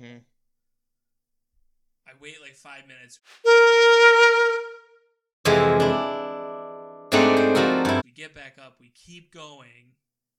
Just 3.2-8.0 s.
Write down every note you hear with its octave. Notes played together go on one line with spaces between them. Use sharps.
A#4
F2 C3 E3 G#3
D4 E4
G#2 A3 C4 D4 D#4 F#5
C5
F3 F#4 A4 A#4
G2 E4